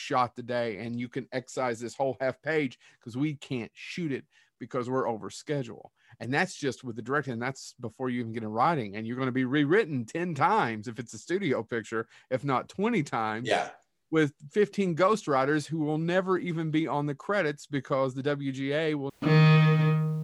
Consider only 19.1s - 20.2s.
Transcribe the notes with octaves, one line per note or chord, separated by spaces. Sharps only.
D#3